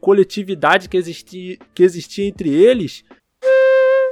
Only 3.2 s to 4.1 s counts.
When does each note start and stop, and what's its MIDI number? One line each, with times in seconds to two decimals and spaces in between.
3.44 4.06 72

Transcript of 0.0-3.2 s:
coletividade que existia, que existia entre eles